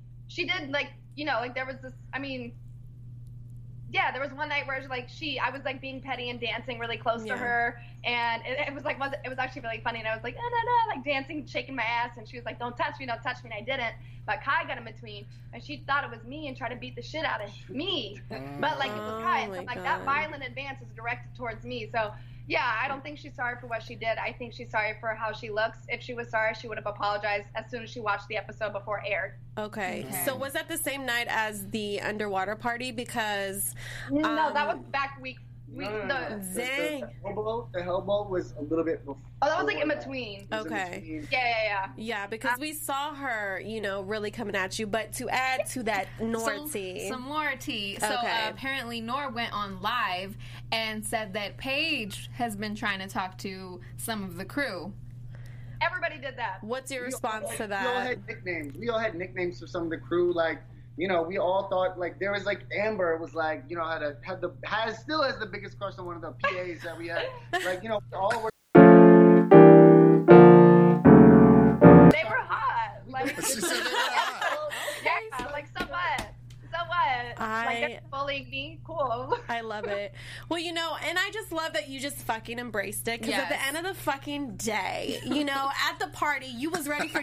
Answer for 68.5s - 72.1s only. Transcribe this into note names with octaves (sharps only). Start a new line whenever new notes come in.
F3 A3 C#4 F4
E3 G3 A#3 D4 G4
D3 F3 A#3 D4 F4
D#2 C#3 F#3 A3
E2 C#3 F3 A#3 D4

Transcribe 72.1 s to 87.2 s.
They were hot. Like, She said they were hot. yeah, like so what? So what? I- like they're bullying me. Cool. I love it. Well, you know, and I just love that you just fucking embraced it because at the end of the fucking day, you know, at the party, you was ready for